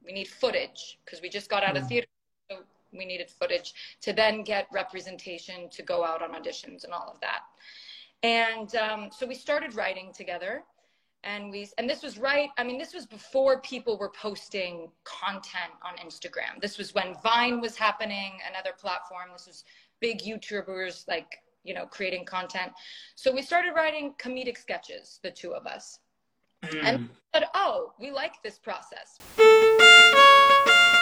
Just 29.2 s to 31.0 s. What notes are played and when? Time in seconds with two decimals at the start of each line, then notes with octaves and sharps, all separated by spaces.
29.38 A4
29.79 F5
30.15 C#5
30.66 F5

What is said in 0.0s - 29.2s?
We need footage because we just got out mm. of theater. We needed footage to then get representation to go out on auditions and all of that. And um, so we started writing together and we and this was right i mean this was before people were posting content on instagram. This was when vine was happening another platform. This was big youtubers like you know creating content. So we started writing comedic sketches the two of us. Mm. and said oh we like this process.